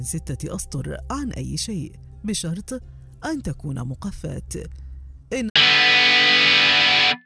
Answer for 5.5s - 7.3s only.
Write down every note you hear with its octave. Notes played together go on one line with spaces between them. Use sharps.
D3 B3